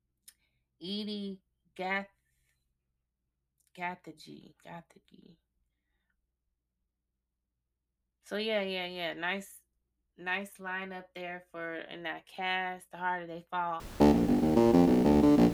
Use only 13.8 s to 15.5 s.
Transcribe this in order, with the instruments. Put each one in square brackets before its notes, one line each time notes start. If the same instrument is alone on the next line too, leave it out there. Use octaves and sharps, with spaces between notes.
[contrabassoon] D2
A#1
G1
D#2
A#2
F2
B1
D2
D3
A#1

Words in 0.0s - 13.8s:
Edie Gath Gathagy. Gathagy. So yeah, yeah, yeah. Nice nice lineup there for in that cast. The harder they fall.